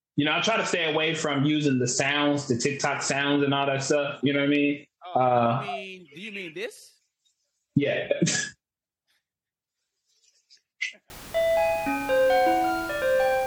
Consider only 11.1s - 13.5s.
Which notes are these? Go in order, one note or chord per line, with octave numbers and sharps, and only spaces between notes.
E5
G#5
C#4
C5
F#5
E4
F6
D5
C5
G5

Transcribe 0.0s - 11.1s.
you know, I try to stay away from using the sounds, the TikTok sounds, and all that stuff. You know what I mean? Oh, uh, you mean, do you mean this? Yeah.